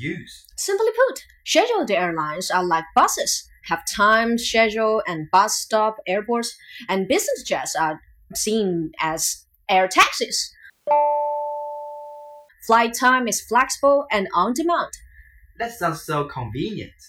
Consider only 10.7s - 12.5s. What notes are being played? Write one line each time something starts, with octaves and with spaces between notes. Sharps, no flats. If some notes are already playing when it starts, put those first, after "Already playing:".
D5 A5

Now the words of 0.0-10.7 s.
use. Simply put, scheduled airlines are like buses, have time, schedule, and bus stop airports, and business jets are seen as air taxis.